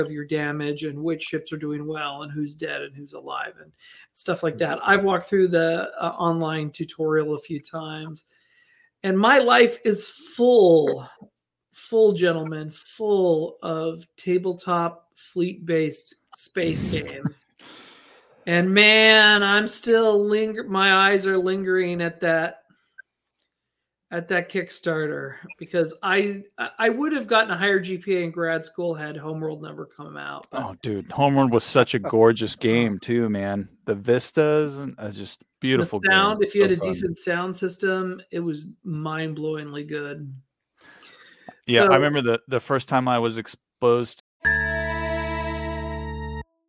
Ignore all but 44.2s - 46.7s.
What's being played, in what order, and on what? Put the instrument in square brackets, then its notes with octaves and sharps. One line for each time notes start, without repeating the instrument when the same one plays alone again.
[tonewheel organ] D2 A3 A#5 [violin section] E4 [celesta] G#6 A6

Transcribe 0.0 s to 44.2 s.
of your damage and which ships are doing well and who's dead and who's alive and stuff like that. I've walked through the uh, online tutorial a few times and my life is full full gentlemen full of tabletop fleet based space games and man i'm still linger my eyes are lingering at that at that Kickstarter because I I would have gotten a higher GPA in grad school had Homeworld never come out. But... Oh, dude, Homeworld was such a gorgeous game too, man. The vistas and uh, just beautiful. The sound, if you so had a fun. decent sound system, it was mind blowingly good. Yeah, so, I remember the the first time I was exposed